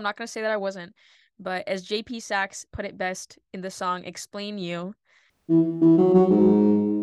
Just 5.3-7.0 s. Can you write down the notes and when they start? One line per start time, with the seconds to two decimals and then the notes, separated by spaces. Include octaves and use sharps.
5.49 E3
5.81 E3
5.98 F#3
6.14 F#3
6.31 G#2